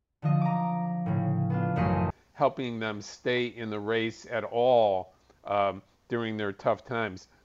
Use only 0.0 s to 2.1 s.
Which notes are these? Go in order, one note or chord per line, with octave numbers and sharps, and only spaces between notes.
D3 F3 D#5
A#5 D6
A2 C#3
B3 D4 F4
A1 F#2 A3 D#5 C6 C#7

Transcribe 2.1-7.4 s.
helping them stay in the race at all um, during their tough times.